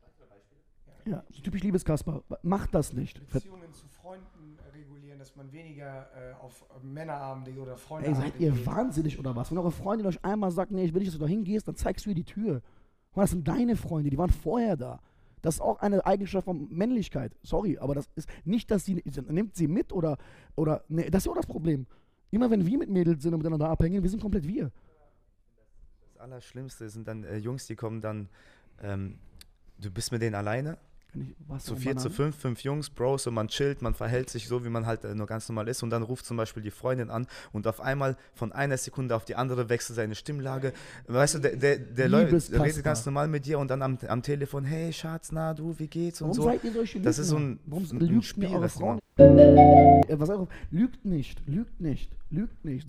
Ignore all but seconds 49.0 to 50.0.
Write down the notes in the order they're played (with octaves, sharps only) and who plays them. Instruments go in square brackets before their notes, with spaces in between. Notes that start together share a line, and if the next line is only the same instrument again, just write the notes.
[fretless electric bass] F2 D3 F3 [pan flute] C#5
[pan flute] D5
F#5
D5
F5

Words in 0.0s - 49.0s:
Ja, so typisch Liebeskasper. Macht das nicht. Beziehungen zu Freunden regulieren, dass man weniger äh, auf Männerabende oder Freunde. Ey, seid ihr wahnsinnig oder was? Wenn eure Freundin euch einmal sagt, nee, ich will nicht, dass du da hingehst, dann zeigst du ihr die Tür. Und das sind deine Freunde, die waren vorher da. Das ist auch eine Eigenschaft von Männlichkeit. Sorry, aber das ist nicht, dass sie nimmt sie mit oder oder nee, das ist ja auch das Problem. Immer wenn wir mit Mädels sind und miteinander abhängen, wir sind komplett wir. Allerschlimmste sind dann äh, Jungs, die kommen dann, ähm, du bist mit denen alleine ich, Zu vier, zu fünf, fünf Jungs, Bros, und man chillt, man verhält sich so, wie man halt äh, nur ganz normal ist. Und dann ruft zum Beispiel die Freundin an und auf einmal von einer Sekunde auf die andere wechselt seine Stimmlage. Weißt du, der, der, der redet ganz normal mit dir und dann am, am Telefon, hey Schatz, na du, wie geht's und Warum so. seid ihr solche Lügner? Das ist so ein- Warum ein lügt Spiel, mir eure Frauen?